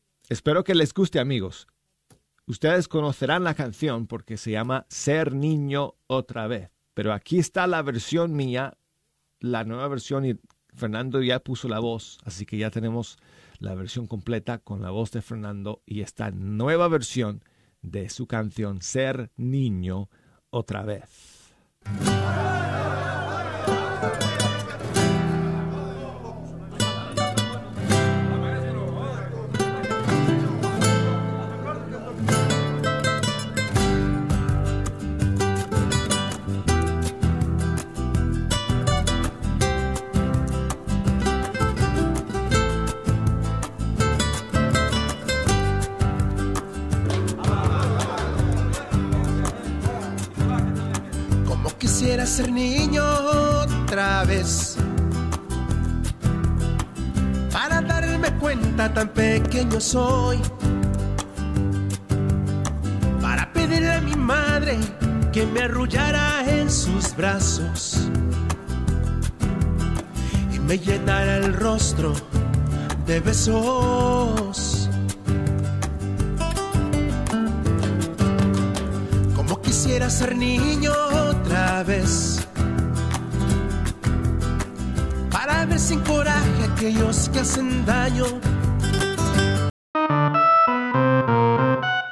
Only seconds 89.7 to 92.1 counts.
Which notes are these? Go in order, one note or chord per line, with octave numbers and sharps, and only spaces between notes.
D#4
D3
E5
B3
C3
A#2
C3
F#5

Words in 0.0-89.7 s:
espero que les guste amigos. Ustedes conocerán la canción porque se llama Ser Niño otra vez. Pero aquí está la versión mía, la nueva versión y Fernando ya puso la voz, así que ya tenemos la versión completa con la voz de Fernando y esta nueva versión de su canción Ser Niño otra vez. Ser niño otra vez. Para darme cuenta tan pequeño soy. Para pedirle a mi madre que me arrullara en sus brazos. Y me llenara el rostro de besos. Como quisiera ser niño vez. Para ver sin coraje aquellos que hacen daño.